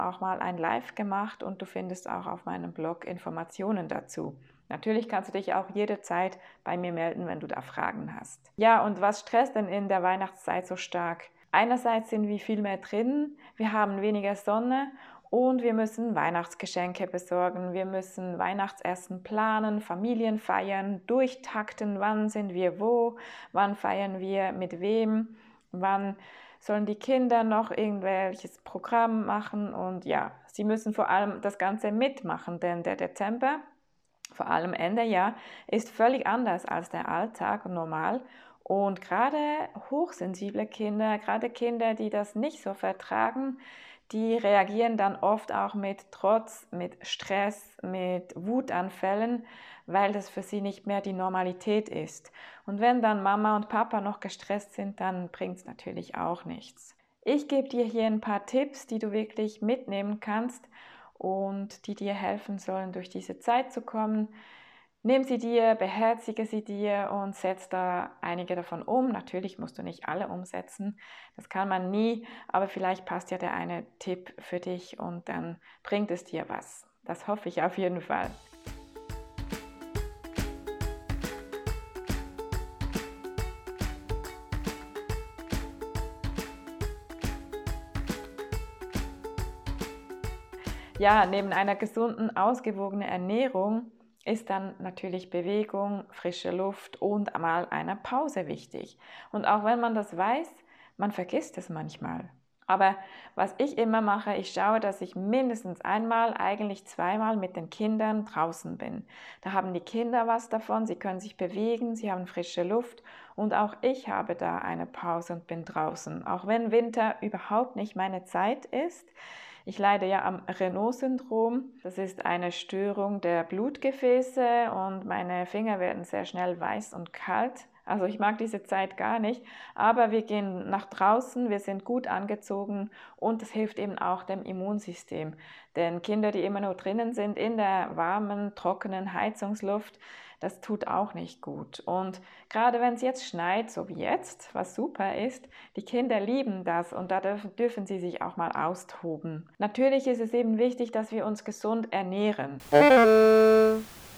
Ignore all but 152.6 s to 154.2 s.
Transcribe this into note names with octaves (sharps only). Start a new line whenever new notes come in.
D3
D4
C4
A#3
A3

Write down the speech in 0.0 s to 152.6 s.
auch mal ein Live gemacht und du findest auch auf meinem Blog Informationen dazu. Natürlich kannst du dich auch jederzeit bei mir melden, wenn du da Fragen hast. Ja, und was stresst denn in der Weihnachtszeit so stark? Einerseits sind wir viel mehr drin, wir haben weniger Sonne und wir müssen Weihnachtsgeschenke besorgen, wir müssen Weihnachtsessen planen, Familien feiern, durchtakten, wann sind wir wo, wann feiern wir mit wem, wann sollen die Kinder noch irgendwelches Programm machen. Und ja, sie müssen vor allem das Ganze mitmachen, denn der Dezember, vor allem Ende Jahr, ist völlig anders als der Alltag normal und gerade hochsensible Kinder, gerade Kinder, die das nicht so vertragen, die reagieren dann oft auch mit Trotz, mit Stress, mit Wutanfällen, weil das für sie nicht mehr die Normalität ist. Und wenn dann Mama und Papa noch gestresst sind, dann bringt es natürlich auch nichts. Ich gebe dir hier ein paar Tipps, die du wirklich mitnehmen kannst und die dir helfen sollen, durch diese Zeit zu kommen. Nimm sie dir, beherzige sie dir und setz da einige davon um. Natürlich musst du nicht alle umsetzen, das kann man nie, aber vielleicht passt ja der eine Tipp für dich und dann bringt es dir was. Das hoffe ich auf jeden Fall. Ja, neben einer gesunden, ausgewogenen Ernährung ist dann natürlich Bewegung, frische Luft und einmal eine Pause wichtig. Und auch wenn man das weiß, man vergisst es manchmal. Aber was ich immer mache, ich schaue, dass ich mindestens einmal, eigentlich zweimal mit den Kindern draußen bin. Da haben die Kinder was davon, sie können sich bewegen, sie haben frische Luft und auch ich habe da eine Pause und bin draußen. Auch wenn Winter überhaupt nicht meine Zeit ist, ich leide ja am Renault-Syndrom. Das ist eine Störung der Blutgefäße und meine Finger werden sehr schnell weiß und kalt Also ich mag diese Zeit gar nicht, aber wir gehen nach draußen, wir sind gut angezogen und es hilft eben auch dem Immunsystem. Denn Kinder, die immer nur drinnen sind in der warmen, trockenen Heizungsluft, das tut auch nicht gut. Und gerade wenn es jetzt schneit, so wie jetzt, was super ist, die Kinder lieben das und da dürfen, dürfen sie sich auch mal austoben. Natürlich ist es eben wichtig, dass wir uns gesund ernähren.